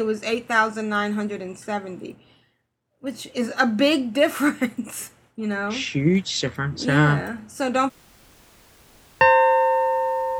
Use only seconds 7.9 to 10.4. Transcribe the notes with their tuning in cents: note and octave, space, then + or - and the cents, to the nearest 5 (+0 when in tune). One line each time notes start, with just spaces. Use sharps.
C5 +0 A#5 -45